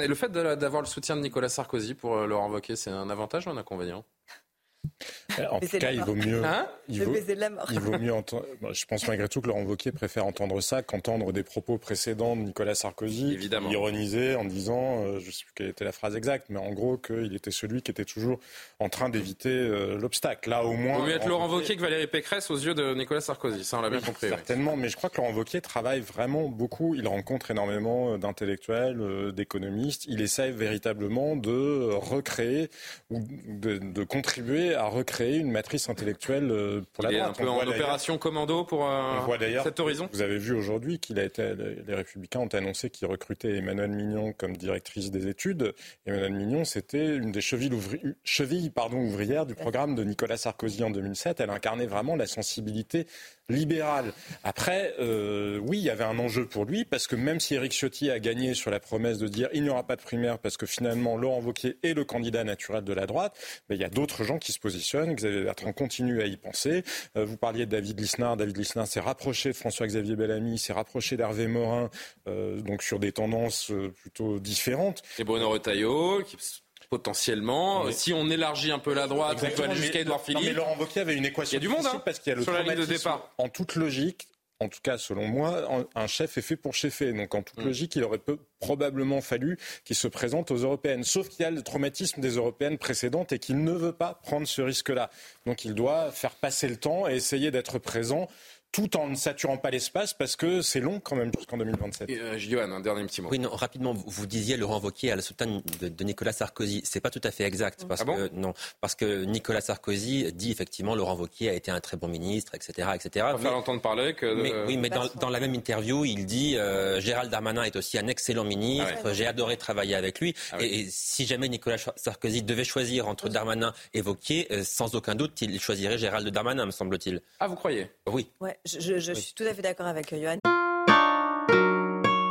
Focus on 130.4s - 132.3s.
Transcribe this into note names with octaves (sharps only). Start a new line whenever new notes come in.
F4
D4 D#4 C#5 D5
F#3 A#4
C#5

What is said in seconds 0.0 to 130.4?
Et le fait d'avoir le soutien de Nicolas Sarkozy pour euh, Laurent Wauquiez, c'est un avantage ou un inconvénient? En tout cas, il vaut mieux. Hein? il, vaut, il vaut mieux entendre. Je pense malgré tout que Laurent Wauquiez préfère entendre ça qu'entendre des propos précédents de Nicolas Sarkozy, Évidemment. ironisé en disant, euh, je ne sais plus quelle était la phrase exacte, mais en gros qu'il était celui qui était toujours en train d'éviter euh, l'obstacle. Là, au moins. Il vaut mieux être Laurent Wauquiez que Valérie Pécresse aux yeux de Nicolas Sarkozy. Ça, on l'a bien compris. Certainement, mais je crois que Laurent Wauquiez travaille vraiment beaucoup. Il rencontre énormément euh, d'intellectuels, d'économistes. Il essaie véritablement de recréer ou de, de contribuer à recréer une matrice intellectuelle euh, pour la Il est un peu en opération commando pour euh, cet horizon. Vous avez vu aujourd'hui qu'il a été, les Républicains ont annoncé qu'ils recrutaient Emmanuel Mignon comme directrice des études. Emmanuel Mignon, c'était une des chevilles, chevilles pardon, ouvrières du programme de Nicolas Sarkozy en 2007. Elle incarnait vraiment la sensibilité libéral. Après, euh, oui, il y avait un enjeu pour lui, parce que même si Éric Ciotti a gagné sur la promesse de dire il n'y aura pas de primaire, parce que finalement Laurent Wauquiez est le candidat naturel de la droite, mais il y a d'autres gens qui se positionnent. Xavier Bertrand continue à y penser. Euh, vous parliez de David Lisnard. David Lisnard s'est rapproché de François-Xavier Bellamy, s'est rapproché d'Hervé Morin, euh, donc sur des tendances plutôt différentes. Et Bruno Retailleau, qui potentiellement. Si on élargit un peu la droite, on peut aller jusqu'à Edouard Philippe. mais Laurent Wauquiez avait une équation. Il y a du monde, hein, parce qu'il y a le sur la ligne de départ. En toute logique, en tout cas selon moi, un chef est fait pour chefer. Donc en toute mm. logique, il aurait probablement fallu qu'il se présente aux européennes. Sauf qu'il y a le traumatisme des européennes précédentes et qu'il ne veut pas prendre ce risque-là. Donc il doit faire passer le temps et essayer d'être présent tout en ne saturant pas l'espace parce que c'est long quand même jusqu'en 2027. Euh, Johan, un dernier petit mot. Oui, non, rapidement, vous, disiez Laurent Wauquiez à la soutane de, Nicolas Sarkozy. C'est pas tout à fait exact parce ah que non, parce que Nicolas Sarkozy dit effectivement Laurent Wauquiez a été un très bon ministre, etc., etc. On va l'entendre parler que. Mais, oui, mais dans, la même interview, il dit euh, Gérald Darmanin est aussi un excellent ministre. Ah J'ai adoré travailler avec lui. Ah et, si jamais Nicolas Sarkozy devait choisir entre Darmanin et Wauquiez, euh, sans aucun doute, il choisirait Gérald Darmanin, me semble-t-il. Ah, vous croyez? Oui. Ouais. Je, suis tout à fait d'accord avec Johan.